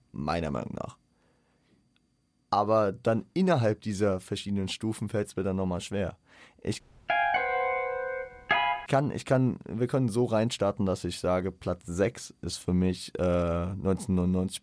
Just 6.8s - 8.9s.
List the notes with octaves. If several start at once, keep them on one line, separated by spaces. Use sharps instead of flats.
F5 G5 G#5
B4 C5 F#5
G#4 F5 G#5 B5